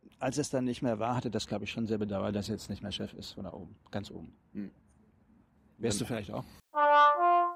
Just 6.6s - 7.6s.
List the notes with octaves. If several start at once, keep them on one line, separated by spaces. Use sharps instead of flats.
D4
F4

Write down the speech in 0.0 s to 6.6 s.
als es dann nicht mehr war, hatte das, glaube ich, schon sehr bedauert, dass er jetzt nicht mehr Chef ist von da oben, ganz oben. Hm. Wärst du vielleicht auch?